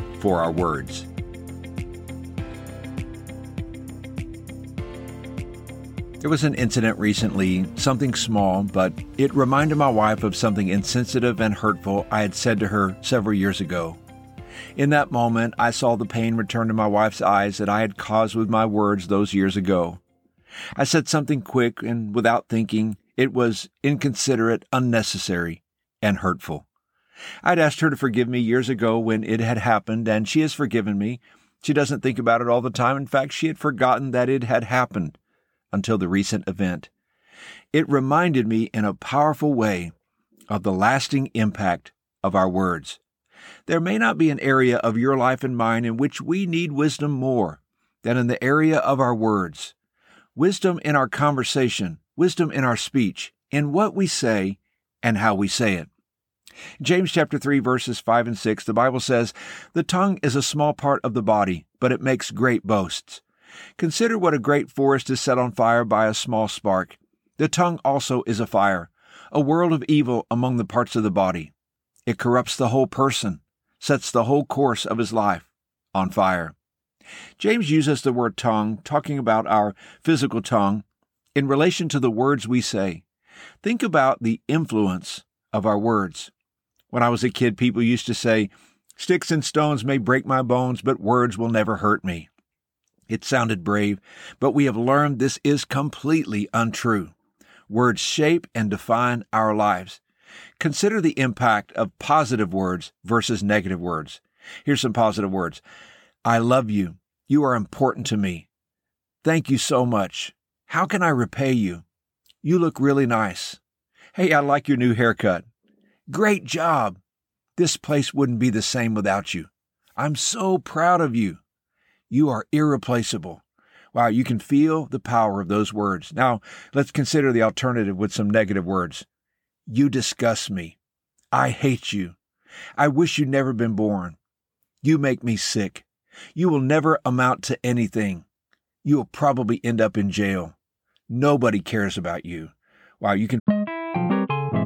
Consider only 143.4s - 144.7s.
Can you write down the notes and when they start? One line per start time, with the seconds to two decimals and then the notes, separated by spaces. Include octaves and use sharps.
143.48 G#3 D#5
143.67 E4
143.94 B1 F3 G5
144.10 G3 C4 G4 A#4 B4 C#5
144.29 C#3 A4 G#5 C6
144.52 B1 G#2 E3 G#3 C4 E5